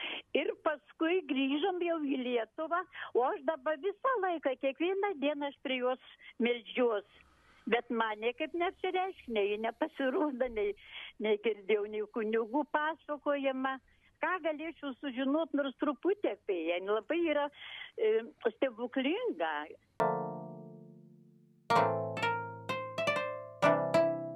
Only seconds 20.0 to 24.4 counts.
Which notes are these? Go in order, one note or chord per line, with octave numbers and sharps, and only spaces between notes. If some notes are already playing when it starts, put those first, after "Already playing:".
Already playing: D3 F3 A3 A#3
A#3
A2 E3 A3 C4
A4
A#4
C5
E5
D5
C5
C3 E3 G3 D4
E4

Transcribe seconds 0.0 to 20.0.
Ir paskui grįžom jau į Lietuvą, o aš dabar visą laiką, kiekvieną dieną aš prie jos melžiuos bet man niekaip neapsireiškia, nei nepasirodo, nei, nei girdėjau, nei kunigų pasakojama. Ką galėčiau sužinoti nors truputį apie ją, labai yra e, stebuklinga,